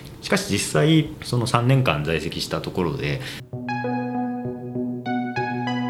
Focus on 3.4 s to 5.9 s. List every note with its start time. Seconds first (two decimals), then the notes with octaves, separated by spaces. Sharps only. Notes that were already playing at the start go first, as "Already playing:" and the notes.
Already playing: B2
3.53 B2
3.69 G#5
3.84 B3
4.15 B3
4.45 B2
4.75 B2
5.06 B2 F#5
5.36 B2 G#5
5.67 B3 B5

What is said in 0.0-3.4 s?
しかし実際その3年間在籍したところで